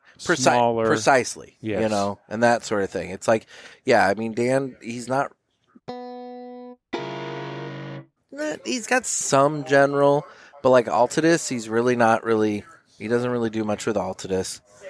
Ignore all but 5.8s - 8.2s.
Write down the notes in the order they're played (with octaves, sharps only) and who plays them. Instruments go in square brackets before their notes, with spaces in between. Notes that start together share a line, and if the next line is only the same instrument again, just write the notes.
[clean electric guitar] B3
[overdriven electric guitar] C#3 E4 [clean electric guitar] F4 G#4 A#4